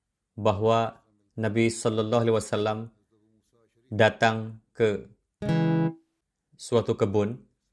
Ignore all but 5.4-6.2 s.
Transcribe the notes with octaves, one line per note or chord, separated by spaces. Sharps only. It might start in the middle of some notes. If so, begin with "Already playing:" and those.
C#3 E3 G#3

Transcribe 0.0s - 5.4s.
bahwa Nabi sallallahu alaihi wasallam datang ke